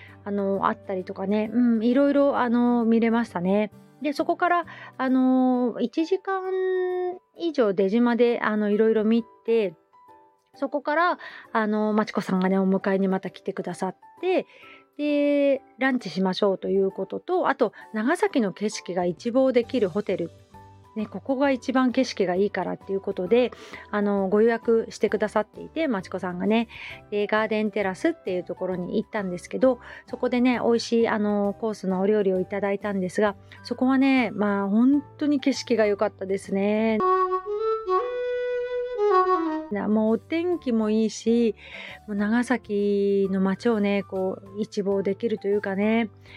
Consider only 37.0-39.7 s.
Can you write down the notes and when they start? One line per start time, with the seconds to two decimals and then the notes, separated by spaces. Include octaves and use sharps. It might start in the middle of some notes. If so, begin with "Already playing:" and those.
Already playing: F#4
37.45 G#4
37.58 A4
37.86 F#4
38.00 B4
38.96 G#4
39.10 F#4
39.24 F#4
39.35 E4
39.45 D#4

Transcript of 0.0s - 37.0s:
あのあったりとかね、うん、いろいろ、あの見れましたね。でそこから、あの1時間 以上出島であのいろいろ見てそこからあのまちこさんがねお迎えにまた来てくださってでランチしましょうということとあと長崎の景色が一望できるホテルね、ここが一番景色がいいからっていうことであのご予約してくださっていてまちこさんがねでガーデンテラスっていうところに行ったんですけどそこでね美味しいあのコースのお料理をいただいたんですがそこはねまあ本当に景色が良かったですね。